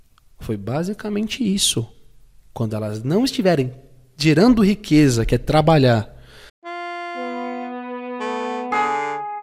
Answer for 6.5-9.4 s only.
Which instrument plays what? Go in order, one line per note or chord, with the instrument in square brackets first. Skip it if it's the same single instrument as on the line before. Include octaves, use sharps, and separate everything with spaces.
[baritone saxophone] F4
[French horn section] B3
[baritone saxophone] A3
[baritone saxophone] D3 [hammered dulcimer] G#4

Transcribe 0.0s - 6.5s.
Foi basicamente isso. Quando elas não estiverem gerando riqueza, que é trabalhar,